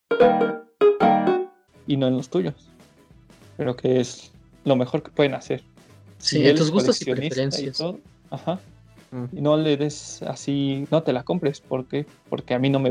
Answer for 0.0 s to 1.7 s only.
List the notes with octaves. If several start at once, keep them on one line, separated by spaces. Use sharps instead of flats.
A#4
D#3 G3 A#3 B4
A#4
G#4
D#3 G3 A#3 A4
F#4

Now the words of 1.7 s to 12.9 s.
y no en los tuyos. Creo que es lo mejor que pueden hacer. Sí, en tus gustos y preferencias. ajá. Y no le des así, no te la compres, porque Porque a mí no me